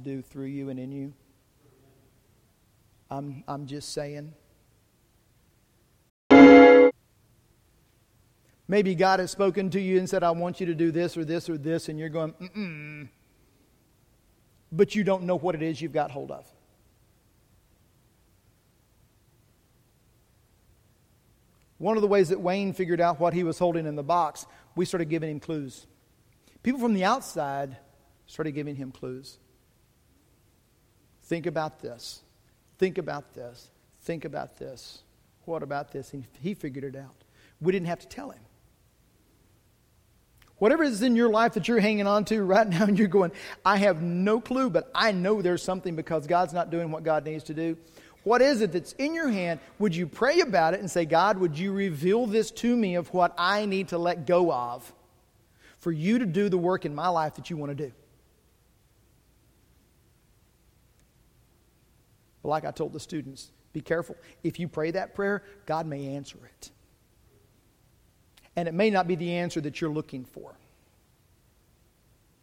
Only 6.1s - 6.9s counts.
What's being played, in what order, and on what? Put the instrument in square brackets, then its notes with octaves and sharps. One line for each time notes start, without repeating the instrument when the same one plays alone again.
[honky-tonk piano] C#4 A4 F5 [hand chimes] D#4 G#4 B4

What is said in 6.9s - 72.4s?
Maybe God has spoken to you and said, I want you to do this or this or this, and you're going, mm But you don't know what it is you've got hold of. One of the ways that Wayne figured out what he was holding in the box, we started giving him clues. People from the outside started giving him clues. Think about this. Think about this. Think about this. What about this? And he figured it out. We didn't have to tell him. Whatever is in your life that you're hanging on to right now and you're going, I have no clue, but I know there's something because God's not doing what God needs to do. What is it that's in your hand? Would you pray about it and say, God, would you reveal this to me of what I need to let go of for you to do the work in my life that you want to do? But like I told the students, be careful. If you pray that prayer, God may answer it. And it may not be the answer that you're looking for.